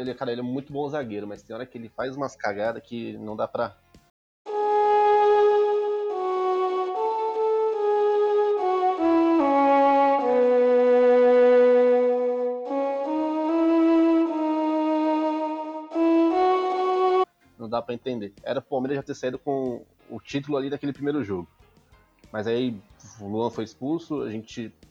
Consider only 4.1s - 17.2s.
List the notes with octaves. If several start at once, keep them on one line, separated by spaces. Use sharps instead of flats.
G#4
F#4
A4
A4
G#4
F#4
E4
C#4
B3
C#4
D#4
E4
D#4
E4
F#4
F#4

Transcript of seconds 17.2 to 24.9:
Não dá pra entender. Era o Palmeiras já ter saído com o título ali daquele primeiro jogo. Mas aí o Luan foi expulso, a gente